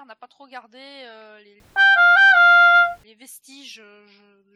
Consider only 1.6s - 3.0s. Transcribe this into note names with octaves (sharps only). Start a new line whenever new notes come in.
G5
F5
G5
F5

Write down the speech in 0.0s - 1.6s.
n'a pas trop gardé euh, les,